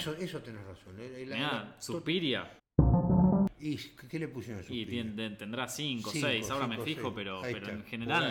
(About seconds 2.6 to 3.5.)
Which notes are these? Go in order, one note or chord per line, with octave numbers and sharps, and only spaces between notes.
B1 A#2 D3
F3
E1 D2 D3 F#3
F3
F#3
G3